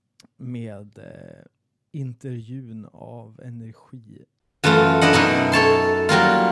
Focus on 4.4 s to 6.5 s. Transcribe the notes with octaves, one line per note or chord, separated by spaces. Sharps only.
F#2 E3 A3 E4 F4
D4 E4 D#5 F#5
F#2 B2 D#4 E4
A4 C#5 A5 C6
F#3 G3 A#3 F4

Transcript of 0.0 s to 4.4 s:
med eh, intervjun av energi,